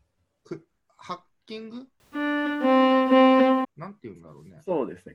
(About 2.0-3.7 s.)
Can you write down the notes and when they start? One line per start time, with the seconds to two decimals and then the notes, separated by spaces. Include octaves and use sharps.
2.14 D4
2.62 C4
3.09 C4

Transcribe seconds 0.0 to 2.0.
くハッキング？